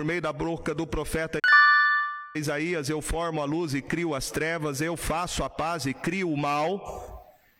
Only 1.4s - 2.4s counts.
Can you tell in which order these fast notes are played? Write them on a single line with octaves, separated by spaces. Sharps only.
F#6 A6 D6